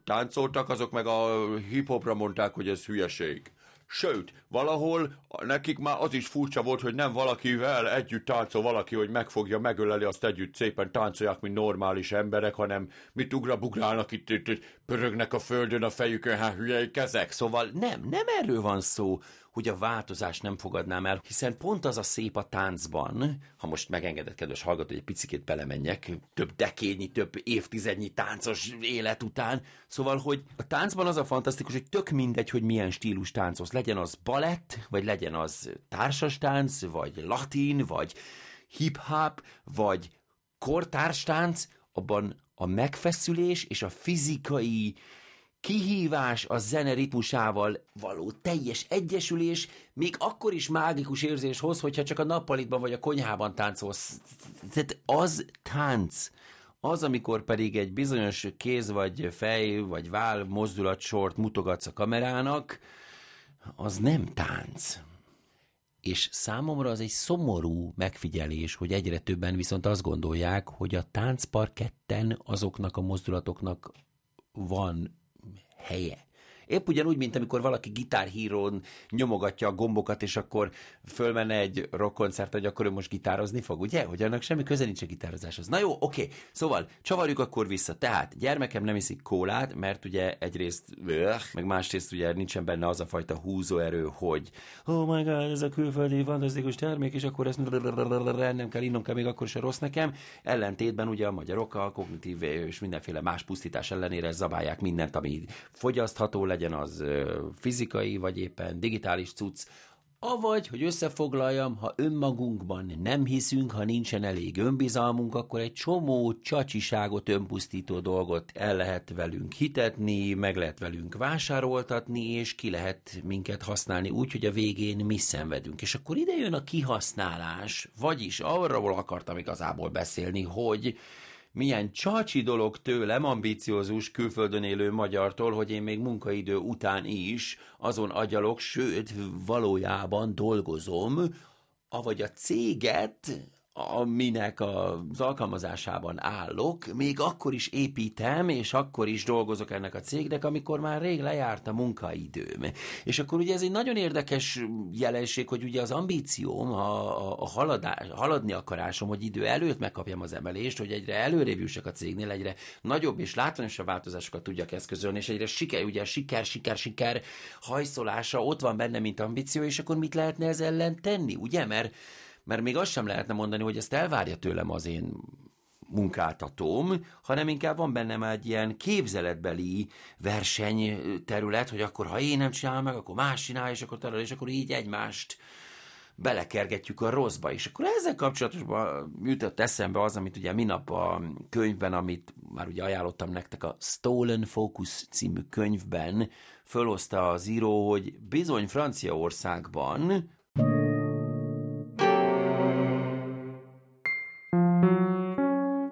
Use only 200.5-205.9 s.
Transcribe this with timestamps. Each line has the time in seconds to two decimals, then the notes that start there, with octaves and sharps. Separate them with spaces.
200.56 A#2 D3 A3 A#3 C#5 D#5
201.99 C3 F#3 A#3 G4 A4
204.06 C7
204.53 F3
204.83 F#3
205.38 C#4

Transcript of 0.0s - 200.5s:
táncoltak, azok meg a hip-hopra mondták, hogy ez hülyeség. Sőt, valahol nekik már az is furcsa volt, hogy nem valakivel együtt táncol valaki, hogy megfogja, megöleli, azt együtt szépen táncolják, mint normális emberek, hanem mit ugrabugrálnak itt, itt, itt pörögnek a földön a fejükön, hát hülyei kezek. Szóval nem, nem erről van szó, hogy a változást nem fogadnám el, hiszen pont az a szép a táncban, ha most megengedett, kedves hallgató, hogy egy picit belemenjek, több dekényi, több évtizednyi táncos élet után, szóval, hogy a táncban az a fantasztikus, hogy tök mindegy, hogy milyen stílus táncos, legyen az balett, vagy legyen az társas tánc, vagy latin, vagy hip-hop, vagy kortárs tánc, abban a megfeszülés és a fizikai kihívás a zene ritmusával való teljes egyesülés, még akkor is mágikus érzés hoz, hogyha csak a nappalitban vagy a konyhában táncolsz. Tehát az tánc. Az, amikor pedig egy bizonyos kéz vagy fej vagy váll mozdulatsort mutogatsz a kamerának, az nem tánc. És számomra az egy szomorú megfigyelés, hogy egyre többen viszont azt gondolják, hogy a táncparketten azoknak a mozdulatoknak van heye. Épp ugyanúgy, mint amikor valaki gitárhírón nyomogatja a gombokat, és akkor fölmenne egy rockkoncert, hogy akkor ő most gitározni fog, ugye? Hogy annak semmi köze nincs a gitározáshoz. Na jó, oké. Szóval csavarjuk akkor vissza. Tehát gyermekem nem iszik kólát, mert ugye egyrészt, öh, meg másrészt ugye nincsen benne az a fajta húzóerő, hogy oh my god, ez a külföldi fantasztikus termék, és akkor ezt nem kell innom kell, még akkor a rossz nekem. Ellentétben ugye a magyarok a kognitív és mindenféle más pusztítás ellenére zabálják mindent, ami fogyasztható legyen, legyen az fizikai, vagy éppen digitális cucc, Avagy, hogy összefoglaljam, ha önmagunkban nem hiszünk, ha nincsen elég önbizalmunk, akkor egy csomó csacsiságot, önpusztító dolgot el lehet velünk hitetni, meg lehet velünk vásároltatni, és ki lehet minket használni úgy, hogy a végén mi szenvedünk. És akkor ide jön a kihasználás, vagyis arról akartam igazából beszélni, hogy milyen csacsi dolog tőlem, ambiciózus külföldön élő magyartól, hogy én még munkaidő után is azon agyalok, sőt, valójában dolgozom, avagy a céget aminek az alkalmazásában állok, még akkor is építem, és akkor is dolgozok ennek a cégnek, amikor már rég lejárt a munkaidőm. És akkor ugye ez egy nagyon érdekes jelenség, hogy ugye az ambícióm, a, a haladás, haladni akarásom, hogy idő előtt megkapjam az emelést, hogy egyre előrébb jussak a cégnél, egyre nagyobb és látványosabb változásokat tudjak eszközölni, és egyre siker, ugye siker, siker, siker hajszolása ott van benne, mint ambíció, és akkor mit lehetne ez ellen tenni, ugye? Mert mert még azt sem lehetne mondani, hogy ezt elvárja tőlem az én munkáltatóm, hanem inkább van bennem egy ilyen képzeletbeli versenyterület, hogy akkor ha én nem csinálom meg, akkor más csinál, és akkor talán, és akkor így egymást belekergetjük a rosszba. És akkor ezzel kapcsolatban jutott eszembe az, amit ugye minap a könyvben, amit már ugye ajánlottam nektek, a Stolen Focus című könyvben fölhozta az író, hogy bizony Franciaországban